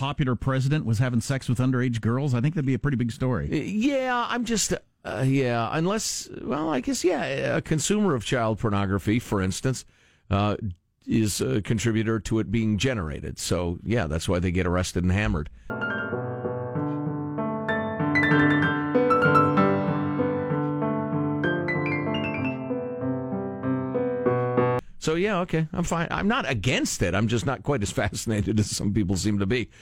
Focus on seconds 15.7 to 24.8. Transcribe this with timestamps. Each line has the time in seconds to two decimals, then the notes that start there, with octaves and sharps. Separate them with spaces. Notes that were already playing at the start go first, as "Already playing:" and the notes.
Already playing: B2 A3 F6
15.81 A3 F6
15.90 G6
15.98 F6
16.12 B2
16.44 B2
16.75 D3
17.06 D3
17.38 A3
17.69 A3 A6
18.00 D3
18.15 B6
18.23 A6
18.31 D3 G6
18.39 A6
18.50 A6
18.62 D3 G6
18.95 B3
19.10 E6
19.22 D3 F6
19.35 E6
19.57 G3 E6
19.88 D3
20.19 B3
20.50 D3
20.82 A3
21.12 D3
21.44 F3 G6
21.68 B6
21.75 D3
21.86 D7
21.92 C7
22.06 A3
22.14 F7
22.24 E7
22.34 C3 D7
22.45 E7
22.70 B3
23.01 C3
23.32 G3
23.63 C3
23.94 B3
24.26 B2
24.57 B2